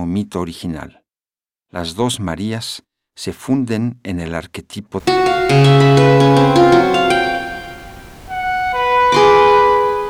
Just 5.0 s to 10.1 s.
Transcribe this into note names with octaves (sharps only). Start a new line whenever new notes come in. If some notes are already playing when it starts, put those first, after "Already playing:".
F#4
F5
C#3
E5
B5
B4
C#4
C4
F4
F#3
F5
G5
F#5
B4
G#4 C6 D6